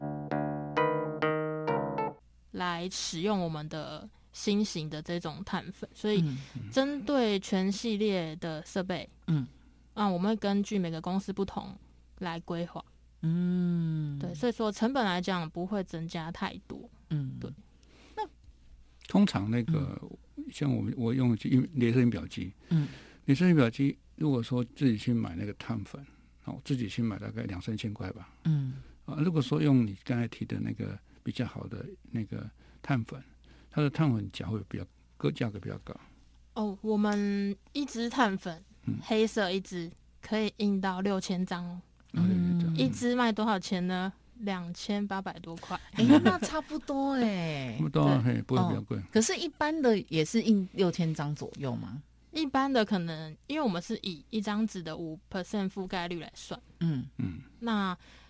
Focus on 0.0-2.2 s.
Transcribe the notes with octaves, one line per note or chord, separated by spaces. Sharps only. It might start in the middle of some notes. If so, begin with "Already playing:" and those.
Already playing: D2
D2
D#3 B4
D#3
C#2 A#4
A4